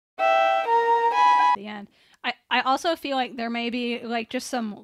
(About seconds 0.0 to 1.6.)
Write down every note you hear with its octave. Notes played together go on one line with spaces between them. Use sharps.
E5 G5
A#4 A#5
G#5 B5